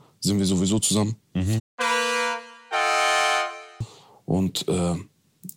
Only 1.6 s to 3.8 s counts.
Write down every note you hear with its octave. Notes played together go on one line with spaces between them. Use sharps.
A#3 B4
F4 A4 D#5 F#5 G5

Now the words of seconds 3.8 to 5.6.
Und äh,